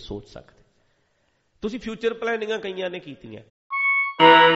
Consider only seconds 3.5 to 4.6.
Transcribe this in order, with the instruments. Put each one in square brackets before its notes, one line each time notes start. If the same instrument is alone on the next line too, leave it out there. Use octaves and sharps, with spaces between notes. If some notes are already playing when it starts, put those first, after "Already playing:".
[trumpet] C#6
[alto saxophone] E3 [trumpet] B4 [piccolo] A#5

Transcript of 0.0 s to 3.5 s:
ਸੋਚ ਸਕਦੇ। ਤੁਸੀਂ ਫਿਊਚਰ ਪਲੈਨਿੰਗਾਂ ਕਈਆਂ ਨੇ ਕੀਤੀਆਂ।